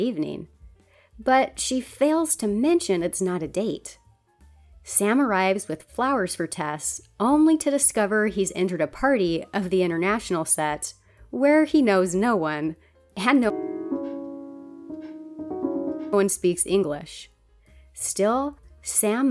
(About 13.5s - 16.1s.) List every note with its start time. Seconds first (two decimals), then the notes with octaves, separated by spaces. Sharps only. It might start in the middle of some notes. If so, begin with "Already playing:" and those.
Already playing: D#4 E4 F#4 G#4
13.91 C#4 E4
14.89 D#4
15.39 D#4
15.50 D#4 F#4
15.63 C#4 E4
15.75 C#4
15.87 D#4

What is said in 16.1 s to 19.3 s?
one speaks English. Still, Sam